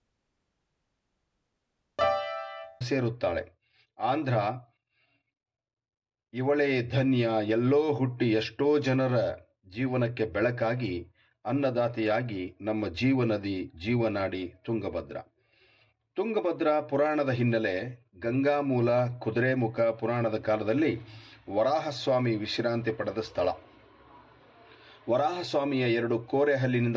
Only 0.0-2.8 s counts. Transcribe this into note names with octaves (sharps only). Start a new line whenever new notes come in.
D5 E5 G5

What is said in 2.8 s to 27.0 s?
ಸೇರುತ್ತಾಳೆ. ಆಂಧ್ರ ಇವಳೇ ಧನ್ಯ, ಎಲ್ಲೋ ಹುಟ್ಟಿ ಎಷ್ಟೋ ಜನರ ಜೀವನಕ್ಕೆ ಬೆಳಕಾಗಿ ಅನ್ನದಾತೆಯಾಗಿ ನಮ್ಮ ಜೀವನದಿ ಜೀವನಾಡಿ ತುಂಗಭದ್ರ. ತುಂಗಭದ್ರಾ ಪುರಾಣದ ಹಿನ್ನೆಲೆ ಗಂಗಾಮೂಲ ಕುದುರೆಮುಖ ಪುರಾಣದ ಕಾಲದಲ್ಲಿ ವರಾಹಸ್ವಾಮಿ ವಿಶ್ರಾಂತಿ ಪಡೆದ ಸ್ಥಳ. ವರಾಹಸ್ವಾಮಿಯ ಎರಡು ಕೋರೆಹಲ್ಲಿನಿಂದ